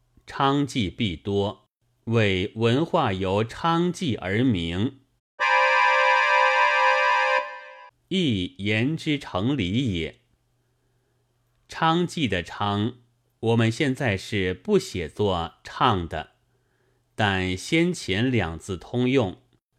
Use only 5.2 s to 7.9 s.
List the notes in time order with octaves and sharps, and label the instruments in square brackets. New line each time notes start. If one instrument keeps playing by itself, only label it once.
[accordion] C5 D5 G#5 A#5 B5 D6